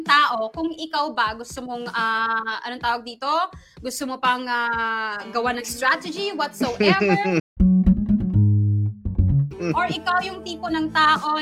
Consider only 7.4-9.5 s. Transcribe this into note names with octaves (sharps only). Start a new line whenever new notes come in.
F#3
F#3
G#3
G#3
F#3
G#2
F#2
F#2
C#3